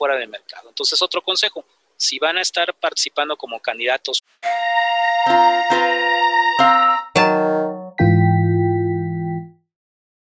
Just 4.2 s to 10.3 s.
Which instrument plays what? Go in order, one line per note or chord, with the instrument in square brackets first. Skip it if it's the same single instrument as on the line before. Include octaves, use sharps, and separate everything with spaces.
[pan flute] F5 [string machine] A#5
[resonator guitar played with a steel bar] C4 F4
C4 F4 B4
[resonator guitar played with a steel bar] C4 F5 [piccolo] E6
[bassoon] D#3 [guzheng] F#3 A5
[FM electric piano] G#2 E3 F4 G5 B6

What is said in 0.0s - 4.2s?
fuera del mercado. Entonces, otro consejo, si van a estar participando como candidatos